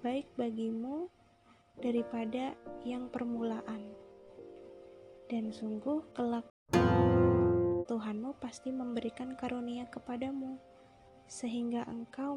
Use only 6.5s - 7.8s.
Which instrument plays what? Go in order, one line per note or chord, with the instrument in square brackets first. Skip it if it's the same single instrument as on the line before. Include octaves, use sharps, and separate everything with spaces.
[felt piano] D#1 B3 [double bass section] F2 A2 [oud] F3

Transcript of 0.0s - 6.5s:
baik bagimu daripada yang permulaan dan sungguh kelak